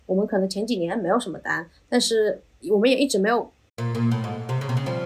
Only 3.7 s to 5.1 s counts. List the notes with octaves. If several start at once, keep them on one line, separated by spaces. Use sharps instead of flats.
A#2
A#2
A2
G#2
C3
C#3
C3
C#3
F3 G3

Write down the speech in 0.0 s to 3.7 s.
我们可能前几年没有什么单，但是我们也一直没有